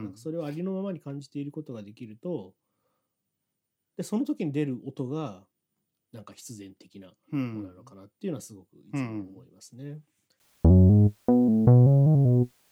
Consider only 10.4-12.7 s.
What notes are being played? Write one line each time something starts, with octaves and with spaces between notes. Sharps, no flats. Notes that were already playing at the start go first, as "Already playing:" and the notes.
E2
F#2
G#2
B2
A2
B2
C#3
D#3
C#3
B2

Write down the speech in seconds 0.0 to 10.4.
なんかそれをありのままに感じていることができるとでその時に出る音がなんか必然的なうものなのかなっていうのはすごくいつも思いますね。